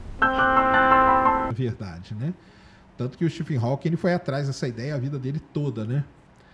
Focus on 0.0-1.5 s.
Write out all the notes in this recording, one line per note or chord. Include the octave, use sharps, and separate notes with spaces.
C4 E6 G6
D6 F#6
C6 E6
F#6 A6
C6 E6
G5 B5
A5 C6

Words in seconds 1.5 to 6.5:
verdade, né? Tanto que o Stephen Hawking ele foi atrás dessa ideia a vida dele toda, né?